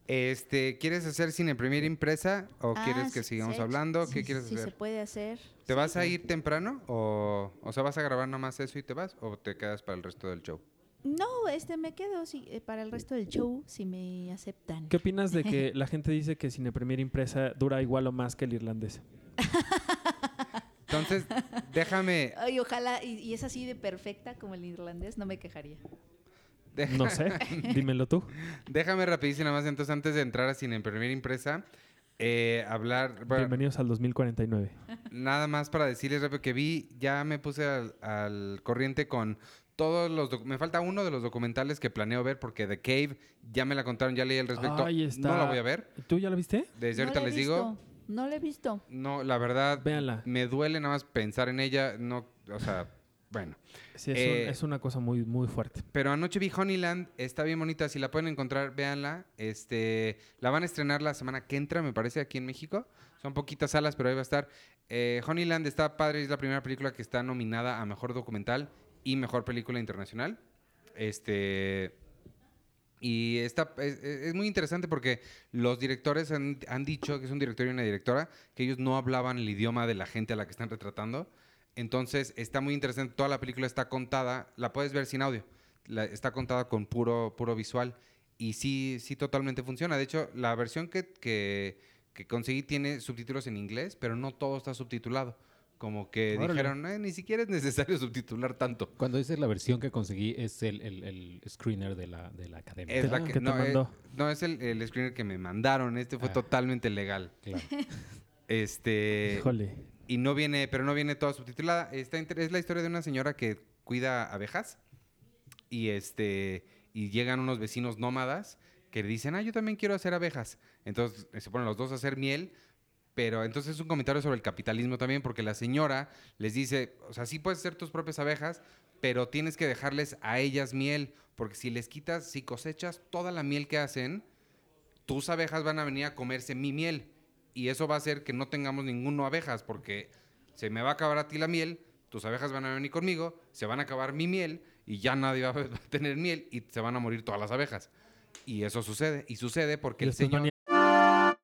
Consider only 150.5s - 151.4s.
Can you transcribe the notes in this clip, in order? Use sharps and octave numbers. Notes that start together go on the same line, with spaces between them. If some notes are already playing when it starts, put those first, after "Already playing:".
G3 D4 F4 D5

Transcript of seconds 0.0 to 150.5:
Este, ¿quieres hacer cine premier impresa o Ah, quieres que sí, sigamos sí, hablando? sí, ¿Qué quieres sí hacer? se puede hacer. ¿Te vas a ir temprano o, o sea, vas a grabar nomás eso y te vas o te quedas para el resto del show? No, este me quedo eh, para el resto del show si me aceptan. ¿Qué opinas de que la gente dice que Cine Premier impresa dura igual o más que el irlandés? Entonces, déjame, Ay, ojalá, y, y es así de perfecta como el irlandés, no me quejaría. deja- No sé, dímelo tú. déjame rapidísimo nada más entonces antes de entrar a cine premier impresa, eh, hablar, bueno, Bienvenidos al 2049. nada más para decirles rápido que vi, ya me puse al, al corriente con todos los, docu- me falta uno de los documentales que planeo ver porque The Cave ya me la contaron, ya leí al respecto, Ahí está. no la voy a ver, ¿Tú ya la viste? desde No ahorita les digo, No lo he visto. no, la verdad, Véanla. me duele nada más pensar en ella, no, o sea, bueno. Sí, es, Eh, un- es una cosa muy, muy fuerte. Pero anoche vi Honeyland, está bien bonita, si la pueden encontrar, véanla. Este, la van a estrenar la semana que entra, me parece, aquí en México. Son poquitas salas, pero ahí va a estar. Eh, Honeyland está padre, es la primera película que está nominada a Mejor Documental y Mejor Película Internacional. Este... Y está, es, muy interesante porque los directores han, han dicho, que es un director y una directora, que ellos no hablaban el idioma de la gente a la que están retratando. Entonces está muy interesante. Toda la película está contada, la puedes ver sin audio. La- está contada con puro, puro visual. Y sí, sí totalmente funciona. De hecho, la versión que, que, que conseguí tiene subtítulos en inglés, pero no todo está subtitulado. Como que Órale. dijeron, "Eh, ni siquiera es necesario subtitular tanto. Cuando dices la versión que conseguí es el, el, el screener de la, de la academia. Es la Ah, que, te no, eh, mandó. no, es el, el screener que me mandaron. Este fue Ah. totalmente legal. Claro. Este. Híjole. Y no viene, pero no viene toda subtitulada. Está es la historia de una señora que cuida abejas. Y este. Y llegan unos vecinos nómadas que le dicen, ah, yo también quiero hacer abejas. Entonces eh, se ponen los dos a hacer miel. Pero entonces es un comentario sobre el capitalismo también, porque la señora les dice, o sea, sí puedes hacer tus propias abejas, pero tienes que dejarles a ellas miel, porque si les quitas, si cosechas toda la miel que hacen, tus abejas van a venir a comerse mi miel. Y eso va a hacer que no tengamos ninguno abejas, porque se me va a acabar a ti la miel, tus abejas van a venir conmigo, se van a acabar mi miel, y ya nadie va a tener miel, y se van a morir todas las abejas. Y eso sucede, y sucede porque Y el señor...